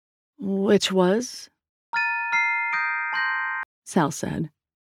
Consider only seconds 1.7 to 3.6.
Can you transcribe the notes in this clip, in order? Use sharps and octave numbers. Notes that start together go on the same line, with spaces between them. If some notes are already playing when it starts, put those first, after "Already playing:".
A#5 F6 A6 D#7
A#5 F6 C7
D#6 G6 A#6 D7
A5 C6 G6 A#6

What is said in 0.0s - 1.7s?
Which was?